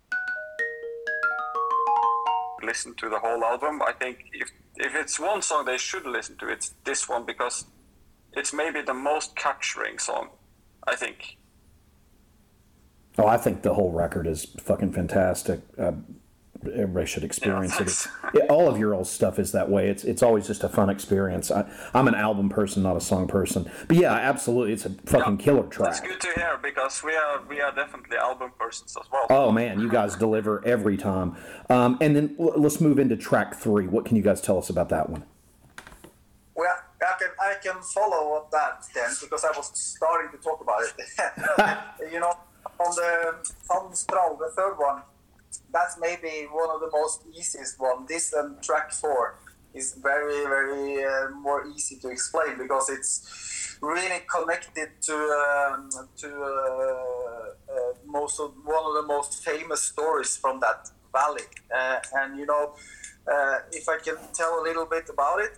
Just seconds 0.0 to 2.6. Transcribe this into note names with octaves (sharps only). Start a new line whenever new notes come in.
F#5 F#6
F#6
D#5
A#4 A#6
A#4
D#5 G#6
F6
F#5
D#6
A#4 C#6
C6
A#4
G#5
A#5
A#4 C6
F#5 A#5